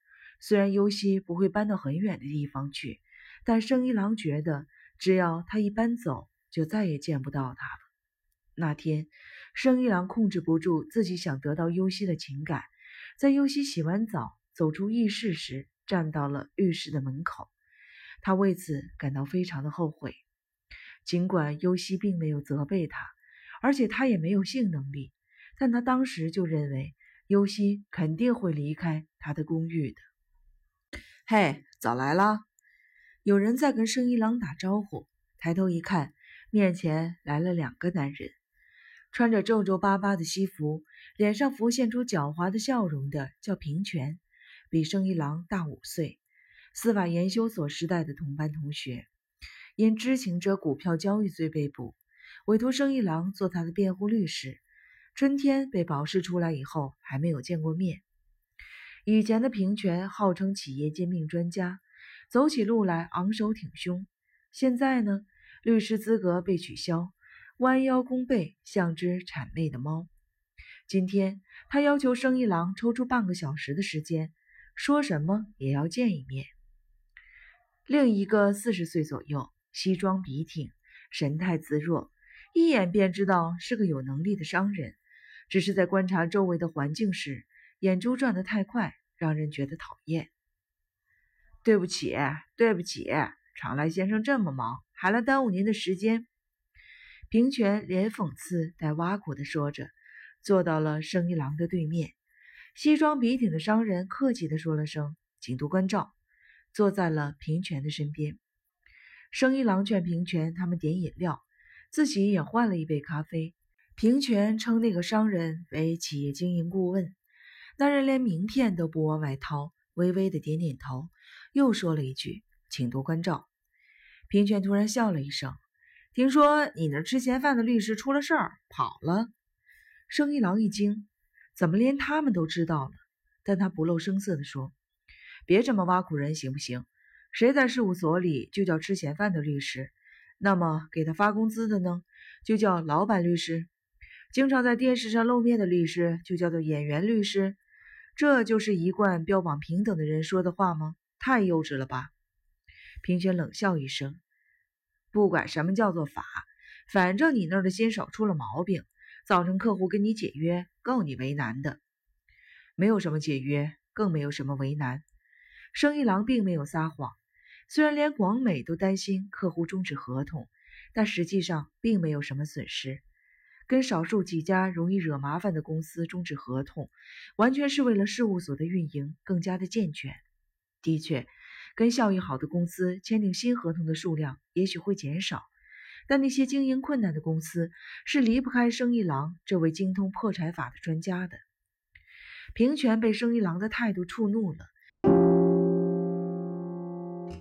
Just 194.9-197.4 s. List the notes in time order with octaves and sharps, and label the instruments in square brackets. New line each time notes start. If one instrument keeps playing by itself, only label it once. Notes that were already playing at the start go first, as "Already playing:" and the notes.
[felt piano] F3 C#4 E4 G4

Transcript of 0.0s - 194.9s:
虽然优希不会搬到很远的地方去，但生一郎觉得，只要他一搬走，就再也见不到他了。那天，生一郎控制不住自己想得到优希的情感，在优希洗完澡走出浴室时，站到了浴室的门口。他为此感到非常的后悔，尽管优希并没有责备他。而且他也没有性能力，但他当时就认为优希肯定会离开他的公寓的。嘿，早来了！有人在跟生一郎打招呼。抬头一看，面前来了两个男人，穿着皱皱巴巴的西服，脸上浮现出狡猾的笑容的叫平泉，比生一郎大五岁，司法研修所时代的同班同学，因知情者股票交易罪被捕。委托生一郎做他的辩护律师。春天被保释出来以后，还没有见过面。以前的平泉号称企业兼并专家，走起路来昂首挺胸。现在呢，律师资格被取消，弯腰弓背，像只谄媚的猫。今天他要求生一郎抽出半个小时的时间，说什么也要见一面。另一个四十岁左右，西装笔挺，神态自若。一眼便知道是个有能力的商人，只是在观察周围的环境时，眼珠转得太快，让人觉得讨厌。对不起，对不起，常来先生这么忙，还来耽误您的时间。平泉连讽刺带挖苦的说着，坐到了生一郎的对面。西装笔挺的商人客气的说了声“请多关照”，坐在了平泉的身边。生一郎劝平泉他们点饮料。自己也换了一杯咖啡。平泉称那个商人为企业经营顾问，那人连名片都不往外掏，微微的点点头，又说了一句：“请多关照。”平泉突然笑了一声：“听说你那吃闲饭的律师出了事儿，跑了。”生一郎一惊：“怎么连他们都知道了？”但他不露声色地说：“别这么挖苦人行不行？谁在事务所里就叫吃闲饭的律师？”那么给他发工资的呢，就叫老板律师；经常在电视上露面的律师就叫做演员律师。这就是一贯标榜平等的人说的话吗？太幼稚了吧！平泉冷笑一声：“不管什么叫做法，反正你那儿的新手出了毛病，造成客户跟你解约，够你为难的。没有什么解约，更没有什么为难。生意郎并没有撒谎。”虽然连广美都担心客户终止合同，但实际上并没有什么损失。跟少数几家容易惹麻烦的公司终止合同，完全是为了事务所的运营更加的健全。的确，跟效益好的公司签订新合同的数量也许会减少，但那些经营困难的公司是离不开生意郎这位精通破产法的专家的。平泉被生意郎的态度触怒了，